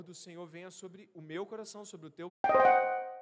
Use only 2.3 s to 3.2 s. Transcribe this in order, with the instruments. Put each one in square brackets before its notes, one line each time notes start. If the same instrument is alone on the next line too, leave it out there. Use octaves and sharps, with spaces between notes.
[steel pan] G5
D#5
C5
G5
F#5